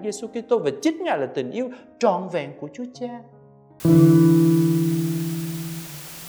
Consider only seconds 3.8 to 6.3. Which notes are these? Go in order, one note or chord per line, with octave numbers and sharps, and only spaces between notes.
D3 E3